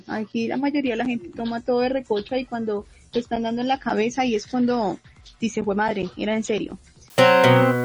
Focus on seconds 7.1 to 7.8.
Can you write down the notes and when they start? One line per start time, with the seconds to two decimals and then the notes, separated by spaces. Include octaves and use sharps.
7.18 F#3 C4
7.44 B2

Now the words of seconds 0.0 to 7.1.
Aquí la mayoría de la gente toma todo de recocha y cuando te están dando en la cabeza y es cuando dice, fue madre, era en serio.